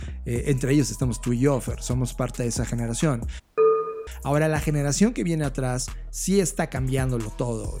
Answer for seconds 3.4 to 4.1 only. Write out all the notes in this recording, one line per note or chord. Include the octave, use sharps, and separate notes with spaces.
A4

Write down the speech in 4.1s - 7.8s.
Ahora, la generación que viene atrás sí está cambiándolo todo.